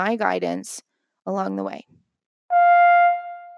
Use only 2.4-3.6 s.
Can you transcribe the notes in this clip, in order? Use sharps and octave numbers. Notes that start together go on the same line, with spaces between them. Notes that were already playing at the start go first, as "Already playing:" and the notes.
F5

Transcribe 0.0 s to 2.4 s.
my guidance along the way.